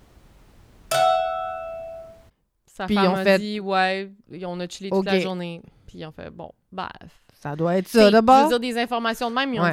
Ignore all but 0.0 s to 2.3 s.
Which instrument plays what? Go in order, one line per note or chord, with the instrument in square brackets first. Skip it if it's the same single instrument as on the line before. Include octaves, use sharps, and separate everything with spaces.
[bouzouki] E5 F#5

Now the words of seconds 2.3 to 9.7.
sa Puis ils femme ont a fait- dit, ouais, on a chillé toute la journée. Puis ils ont fait, bon, bah. Ça doit être ça, Je d'abord. veux dire, des informations de même, ils ont Ouais.